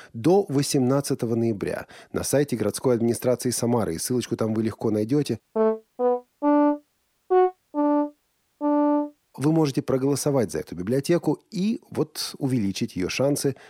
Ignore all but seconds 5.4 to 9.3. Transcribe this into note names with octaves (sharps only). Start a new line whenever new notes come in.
A3
B3
D4
F#4
D4
D4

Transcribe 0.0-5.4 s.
До 18 ноября на сайте городской администрации Самары, и ссылочку там вы легко найдете,